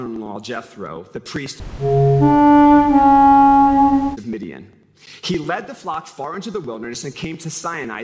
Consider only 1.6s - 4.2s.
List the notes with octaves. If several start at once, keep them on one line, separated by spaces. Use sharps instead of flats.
C#3
D4
C#4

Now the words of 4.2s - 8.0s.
of Midian. He led the flock far into the wilderness and came to Sinai,